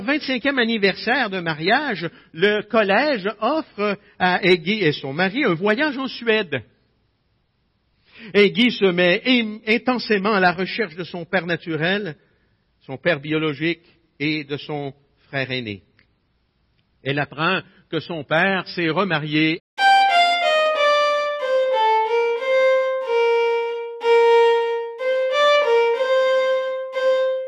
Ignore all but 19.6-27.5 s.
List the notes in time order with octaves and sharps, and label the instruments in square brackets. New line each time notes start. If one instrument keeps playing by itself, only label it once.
[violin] G5
F5
D#5
D5
C5
A4
A#4
C5
A#4
A#4
C5
D5
A#4
C5
C5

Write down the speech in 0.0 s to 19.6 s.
25e anniversaire de mariage, le collège offre à Eggy et son mari un voyage en Suède. Eggy se met intensément à la recherche de son père naturel, son père biologique et de son frère aîné. Elle apprend que son père s'est remarié